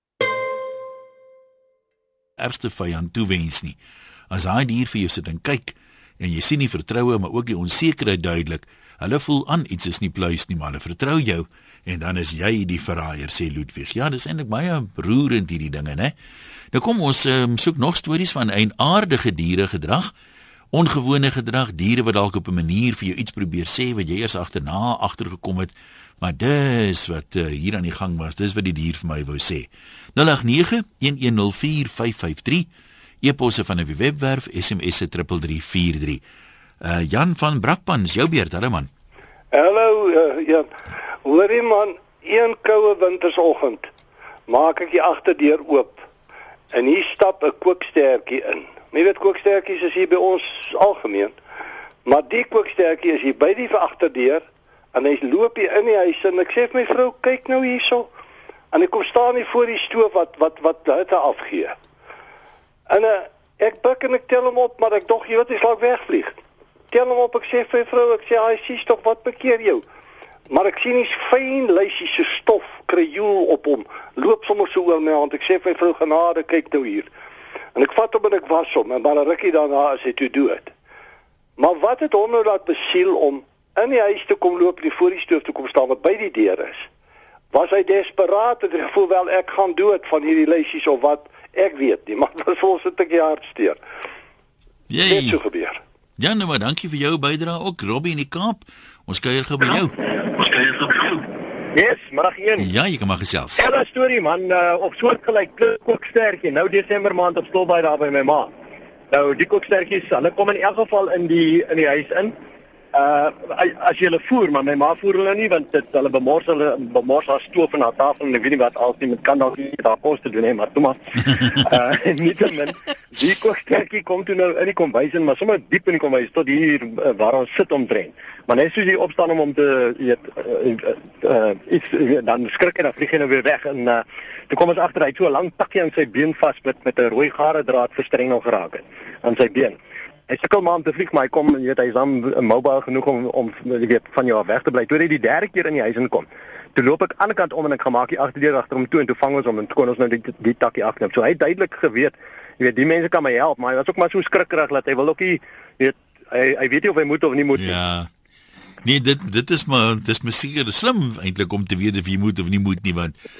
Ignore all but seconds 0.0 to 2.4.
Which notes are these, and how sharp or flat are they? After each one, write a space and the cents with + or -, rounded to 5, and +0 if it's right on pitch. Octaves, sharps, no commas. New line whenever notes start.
C5 -5